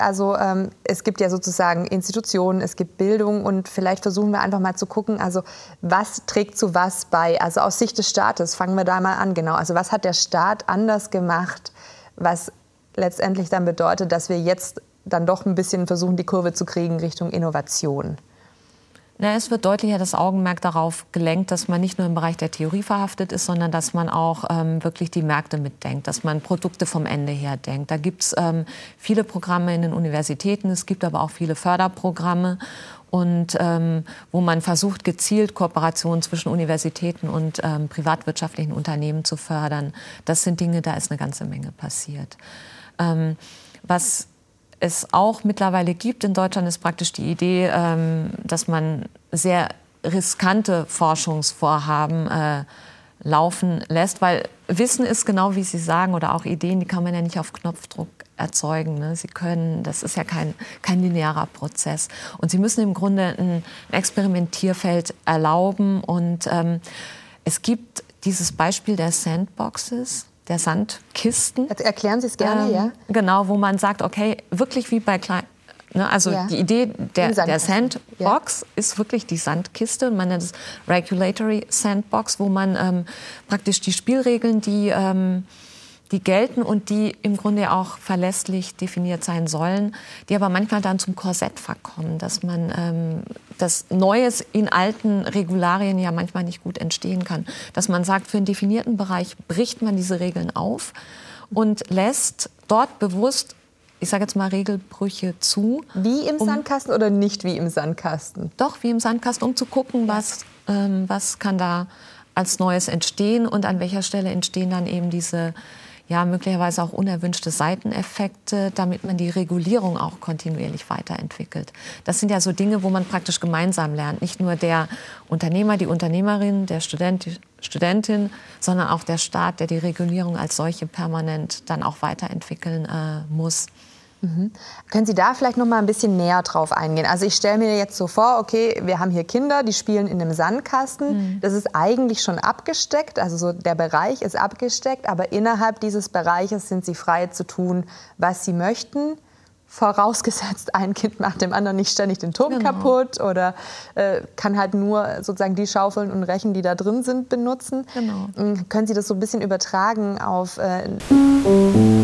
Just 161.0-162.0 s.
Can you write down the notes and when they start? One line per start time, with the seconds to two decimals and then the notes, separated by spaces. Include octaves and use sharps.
161.11 C#4
161.45 G3
161.74 A2